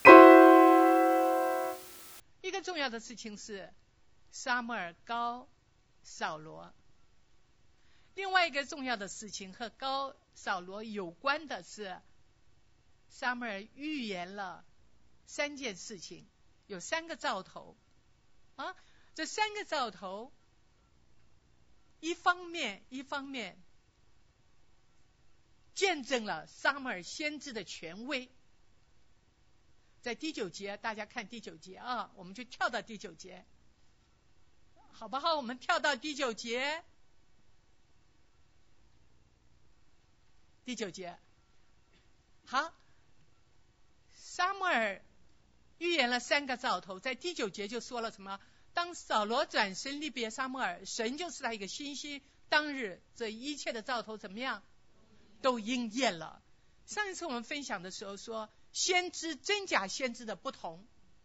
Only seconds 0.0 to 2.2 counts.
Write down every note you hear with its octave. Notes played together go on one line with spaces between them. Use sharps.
E4 F#4 C5 C6 B6 D#7